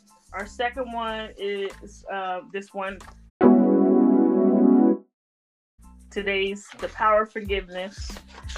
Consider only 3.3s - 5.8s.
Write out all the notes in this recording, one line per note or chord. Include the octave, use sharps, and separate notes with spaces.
G3 G#3 B3 C#4 E4 F#4